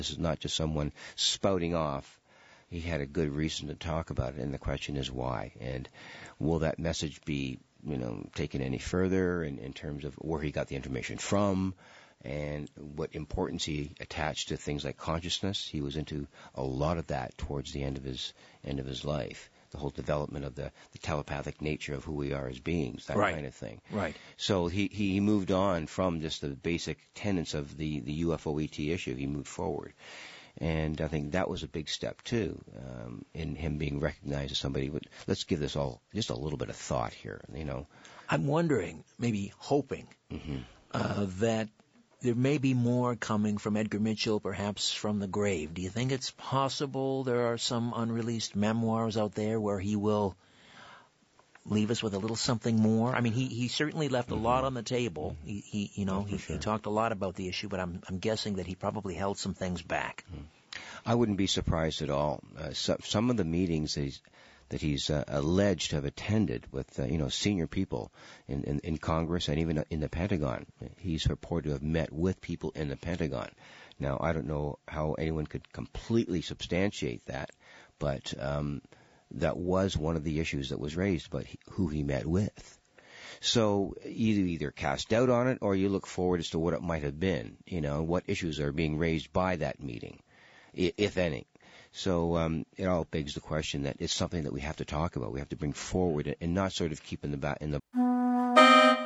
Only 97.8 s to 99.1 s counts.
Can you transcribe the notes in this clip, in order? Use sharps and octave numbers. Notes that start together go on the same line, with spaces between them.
B3
C4 D#5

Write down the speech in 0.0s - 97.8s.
This is not just someone spouting off he had a good reason to talk about it, and the question is why. And will that message be, you know, taken any further in, in terms of where he got the information from? and what importance he attached to things like consciousness. He was into a lot of that towards the end of his end of his life. The whole development of the, the telepathic nature of who we are as beings, that right. kind of thing. Right. So he, he moved on from just the basic tenets of the, the UFO ET issue. He moved forward. And I think that was a big step too, um, in him being recognized as somebody. But let's give this all just a little bit of thought here. You know, I'm wondering, maybe hoping, mm-hmm. uh, that there may be more coming from Edgar Mitchell, perhaps from the grave. Do you think it's possible there are some unreleased memoirs out there where he will leave us with a little something more? I mean, he, he certainly left a lot on the table. He, he you know, he, sure. he talked a lot about the issue, but I'm, I'm guessing that he probably held some things back. I wouldn't be surprised at all. Uh, so, some of the meetings that he's, that he's uh, alleged to have attended with uh, you know senior people in, in, in Congress and even in the Pentagon. He's reported to have met with people in the Pentagon. Now I don't know how anyone could completely substantiate that, but um, that was one of the issues that was raised, but who he met with. So you either cast doubt on it or you look forward as to what it might have been, you know, what issues are being raised by that meeting, if any. So um, it all begs the question that it's something that we have to talk about. We have to bring forward and not sort of keep in the ba- in the